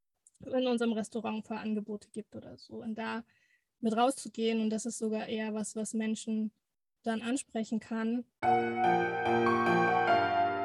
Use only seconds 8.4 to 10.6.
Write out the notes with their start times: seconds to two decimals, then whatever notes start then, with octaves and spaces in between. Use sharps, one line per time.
8.42 A#2 F#5
8.84 F3 G5
9.25 A#2 G5
9.46 C#6
9.66 F3 G5
9.87 F#5
10.07 G2 F5